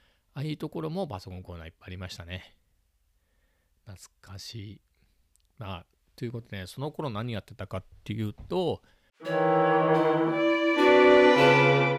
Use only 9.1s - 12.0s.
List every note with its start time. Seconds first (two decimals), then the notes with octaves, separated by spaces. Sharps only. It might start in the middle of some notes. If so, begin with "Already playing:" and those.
9.25 D#3 E3 C#5
9.94 E4
10.31 D5
10.78 C4 D4 F#4 B4
11.37 C#3 F4 A5 D6